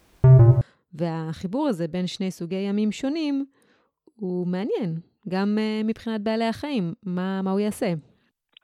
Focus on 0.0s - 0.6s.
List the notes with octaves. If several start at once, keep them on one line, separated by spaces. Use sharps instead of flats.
C3
A#2